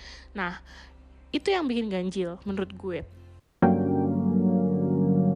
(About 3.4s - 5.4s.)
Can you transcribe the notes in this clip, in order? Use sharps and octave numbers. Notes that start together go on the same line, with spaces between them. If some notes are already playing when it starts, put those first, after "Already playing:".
G2 D3 F#3 A#3 C#4 G5